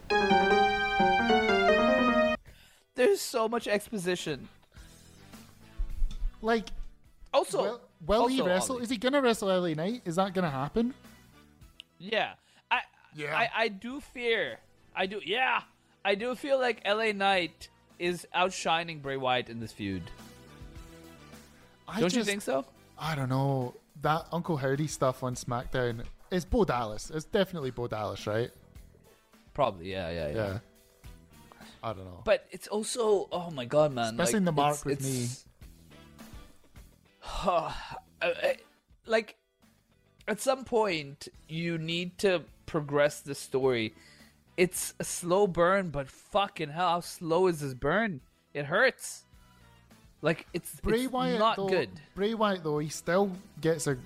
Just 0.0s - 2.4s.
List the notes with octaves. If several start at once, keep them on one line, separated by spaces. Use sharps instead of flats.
G#3 G#5
G3
F#3 G5
G3
G#3 G5
F#3
A#3
A3 F#5
G3 F5
A3 D#5
A#3
C4
B3
A#3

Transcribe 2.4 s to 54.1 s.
There's so much exposition. like, Also, will, will he also, wrestle? Ollie, Is he gonna wrestle LA Knight? Is that gonna happen? Yeah, I, Yeah. I, I do fear. I do. Yeah, I do feel like LA Knight is outshining Bray Wyatt in this feud. I Don't you just- think so? I don't know. That Uncle Howdy stuff on SmackDown. It's Bo Dallas. It's definitely Bo Dallas, right? Probably. Yeah, yeah, yeah. Yeah. I don't know. But it's also, oh my god, man! Missing like, the mark it's- with it's- Uh, uh, like at some point you need to progress the story it's a slow burn but fucking hell how slow is this burn it hurts like it's, Bray it's Wyatt, not though, good Bray Wyatt, though, he still gets a,